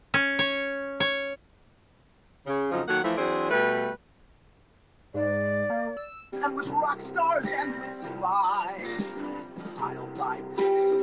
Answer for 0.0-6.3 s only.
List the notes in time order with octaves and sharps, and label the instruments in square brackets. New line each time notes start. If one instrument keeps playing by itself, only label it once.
[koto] C#4
C#5
C#5
[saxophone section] C#3
F2 C#3 F3 F#3 C#4 D#4
D#3 F#3 A#3 A4 F#5
E3 F3 A3
E3 F#3 C4 D4 G#4 C5
B2 G3 A3 B4
[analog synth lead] G#2 [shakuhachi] D5
[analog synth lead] A#3
E6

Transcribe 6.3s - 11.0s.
and with rock stars and with spies. I'll buy books